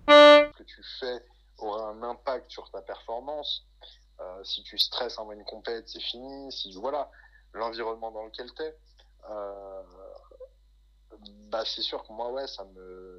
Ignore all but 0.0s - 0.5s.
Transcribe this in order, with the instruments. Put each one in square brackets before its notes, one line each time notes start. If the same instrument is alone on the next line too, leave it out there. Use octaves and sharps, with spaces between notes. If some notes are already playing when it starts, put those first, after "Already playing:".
[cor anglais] D4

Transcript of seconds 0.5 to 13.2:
que tu fais aura un impact sur ta performance. Euh, si tu stresses en une compète, c'est fini. Si, voilà, l'environnement dans lequel tu es. Euh, bah c'est sûr que moi ouais ça me